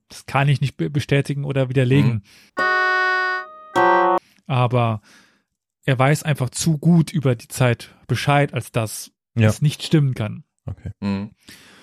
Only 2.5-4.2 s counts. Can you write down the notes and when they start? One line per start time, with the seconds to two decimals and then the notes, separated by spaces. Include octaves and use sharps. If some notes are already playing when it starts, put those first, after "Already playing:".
2.58 F#4 D#5
3.76 F3 F#3 G4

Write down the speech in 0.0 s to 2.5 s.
das kann ich nicht be- bestätigen oder widerlegen. Mhm.